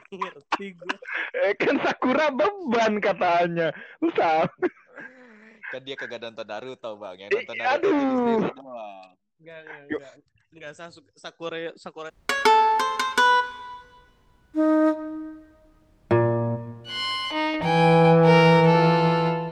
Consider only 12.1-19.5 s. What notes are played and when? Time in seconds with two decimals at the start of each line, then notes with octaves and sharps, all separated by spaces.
12.29 C#5
12.45 A4
12.79 C5
12.99 C5
13.18 B4
14.55 D#4
16.11 A#2
16.87 C6 F#6
17.33 D#4
17.64 E3 G5 G#5
18.24 A#4
18.68 F4 A4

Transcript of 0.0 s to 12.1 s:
ngerti gue Eh, kan Sakura Beban katanya. Lu. Kan dia kagak nonton Naruto Bang. Yang nonton Eh, Naruto aduh. enggak enggak enggak enggak sakura sakura